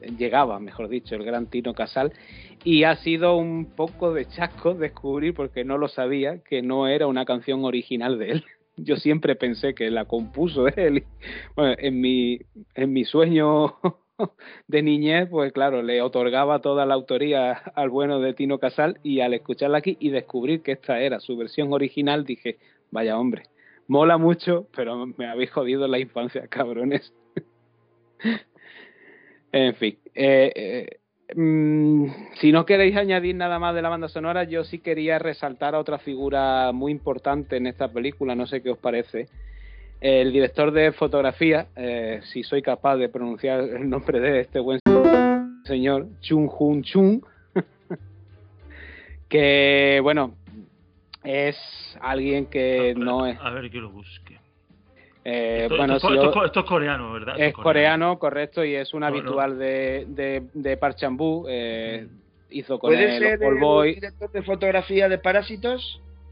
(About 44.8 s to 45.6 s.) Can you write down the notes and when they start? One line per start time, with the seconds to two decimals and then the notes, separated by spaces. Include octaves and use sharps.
44.86 G3
44.95 C4
45.04 E4
45.13 B3